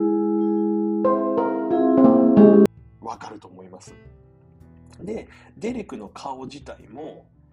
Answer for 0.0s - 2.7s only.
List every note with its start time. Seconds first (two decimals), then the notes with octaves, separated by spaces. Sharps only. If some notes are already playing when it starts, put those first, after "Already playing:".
Already playing: G#3 E4 G#4
0.39 G#3 E4 G#4
1.05 C4 E4 G#4 C5 E5
1.38 A#4
1.71 C4 E4 F4 G#4 E5
1.97 C4
2.04 A#3
2.36 G#3 C#4 E4 G4 C5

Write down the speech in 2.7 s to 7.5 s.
わかると思います。で、デレクの顔自体も、